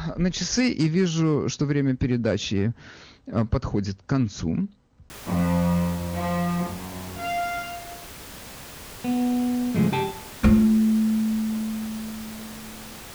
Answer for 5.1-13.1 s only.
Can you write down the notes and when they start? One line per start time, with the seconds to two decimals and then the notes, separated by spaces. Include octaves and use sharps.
5.27 F2
6.15 F3
6.67 F#2
7.19 F5
9.04 B3
9.75 C#3 F3 G#3 A3
9.92 G4 G5 A5
10.43 A3 F4